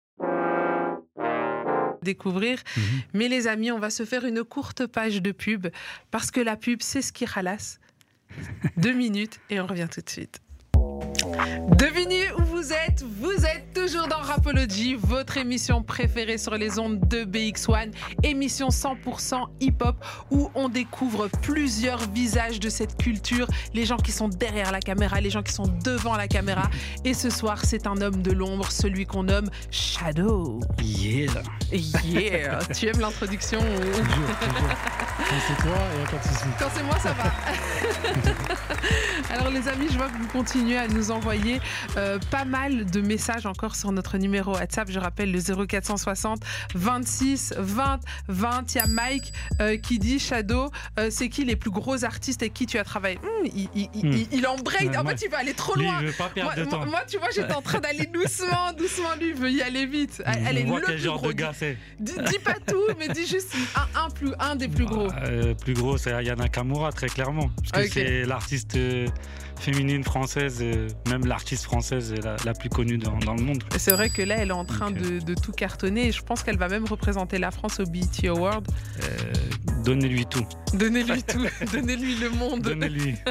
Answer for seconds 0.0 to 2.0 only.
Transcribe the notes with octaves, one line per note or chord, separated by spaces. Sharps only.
E2 G2 F3 G3 C#4
D#2 A#2
G2 D3 F3 G#3 A#3 C4